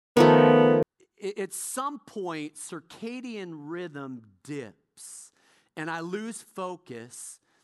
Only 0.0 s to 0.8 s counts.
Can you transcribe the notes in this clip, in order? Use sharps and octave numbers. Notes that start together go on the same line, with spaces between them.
D#3 F3 A3 B3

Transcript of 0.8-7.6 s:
at some point, circadian rhythm dips, and I lose focus.